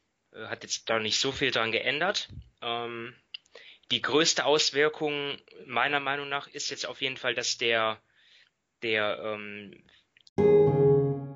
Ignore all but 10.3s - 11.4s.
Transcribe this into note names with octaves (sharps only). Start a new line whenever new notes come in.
D#2 G#4
C#3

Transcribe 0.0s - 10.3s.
äh, hat jetzt da nicht so viel dran geändert. Ähm, die größte Auswirkung meiner Meinung nach ist jetzt auf jeden Fall, dass der, der, ähm,